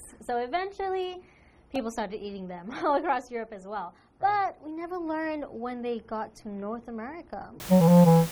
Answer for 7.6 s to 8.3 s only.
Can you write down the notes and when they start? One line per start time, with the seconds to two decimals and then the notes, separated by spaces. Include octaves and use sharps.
7.71 F#3
7.81 E3
7.89 F3
8.06 E3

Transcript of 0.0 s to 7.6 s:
So eventually, people started eating them all across Europe as well. But we never learned when they got to North America.